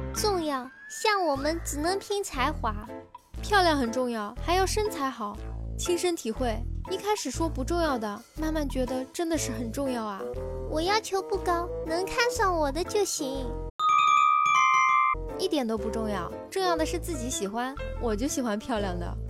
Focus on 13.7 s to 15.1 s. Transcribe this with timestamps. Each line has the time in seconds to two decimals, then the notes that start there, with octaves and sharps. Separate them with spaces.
13.79 D#6
13.89 D6 D7
13.98 D#6 D#7
14.07 D6 D7
14.17 D#6 D#7
14.46 D6 D7
14.55 C6 C7
14.74 C6 C7
14.89 D6